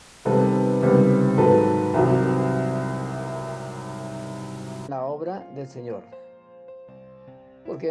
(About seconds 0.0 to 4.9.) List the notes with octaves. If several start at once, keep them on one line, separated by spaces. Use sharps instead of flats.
C3 D#3 G3 B3 D#4 A4 B4
C#2 C3 D#3 G3 B3
G#2 D#3 F#3 A4 B4
C2 C3 D#3 F#3